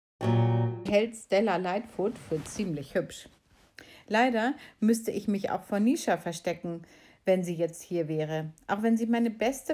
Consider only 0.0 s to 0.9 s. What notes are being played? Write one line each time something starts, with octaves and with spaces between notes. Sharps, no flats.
A#2 F#3 G3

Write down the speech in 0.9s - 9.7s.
hält Stella Lightfoot für ziemlich hübsch. Leider müsste ich mich auch vor Nisha verstecken, wenn sie jetzt hier wäre. Auch wenn sie meine beste